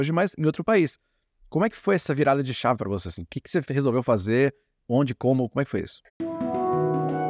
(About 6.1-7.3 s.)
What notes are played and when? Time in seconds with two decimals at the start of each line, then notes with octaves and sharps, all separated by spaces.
6.20 E4
6.41 B3
6.54 F#4
6.73 D#3
6.94 C#4
7.09 F#5